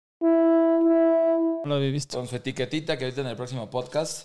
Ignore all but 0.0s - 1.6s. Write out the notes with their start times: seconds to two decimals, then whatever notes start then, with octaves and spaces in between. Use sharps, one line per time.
0.23 E4
0.84 E4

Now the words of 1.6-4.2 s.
la había visto. Con su etiquetita que ahorita en el próximo podcast